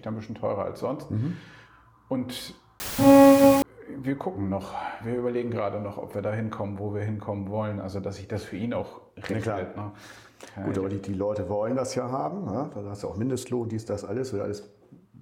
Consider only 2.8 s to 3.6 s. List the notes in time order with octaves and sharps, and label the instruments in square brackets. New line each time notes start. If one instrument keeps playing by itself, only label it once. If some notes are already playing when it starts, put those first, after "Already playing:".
[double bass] C#4